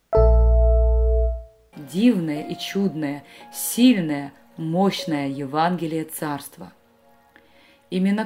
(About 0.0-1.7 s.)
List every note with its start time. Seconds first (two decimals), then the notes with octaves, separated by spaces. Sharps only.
0.13 A#1 A4 E5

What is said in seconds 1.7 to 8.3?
дивное и чудное, сильное, мощное Евангелие Царства. Именно